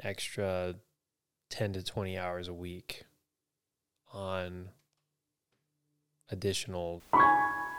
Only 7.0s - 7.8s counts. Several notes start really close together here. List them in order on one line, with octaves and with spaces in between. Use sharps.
B5 C#6 G#6 G#5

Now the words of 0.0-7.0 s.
extra 10 to 20 hours a week on additional